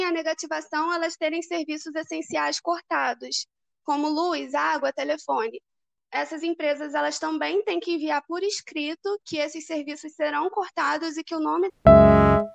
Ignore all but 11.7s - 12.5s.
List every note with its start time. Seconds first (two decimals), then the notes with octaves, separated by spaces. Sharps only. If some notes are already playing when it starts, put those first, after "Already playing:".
11.87 C#2 F#2 G#3 E5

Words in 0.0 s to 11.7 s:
a negativação, elas terem serviços essenciais cortados, como luz, água, telefone essas empresas elas também têm que enviar por escrito que esses serviços serão cortados e que o nome